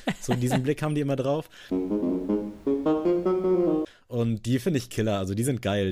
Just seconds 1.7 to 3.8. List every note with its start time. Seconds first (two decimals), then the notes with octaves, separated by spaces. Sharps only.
1.71 F#2
1.90 G#2
2.02 F2
2.09 F#2
2.28 G#2
2.66 C#3
2.86 D#3
3.05 F3
3.25 F#3
3.44 F#3
3.55 F3
3.67 D#3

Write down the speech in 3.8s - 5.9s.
Und die finde ich killer, also die sind geil.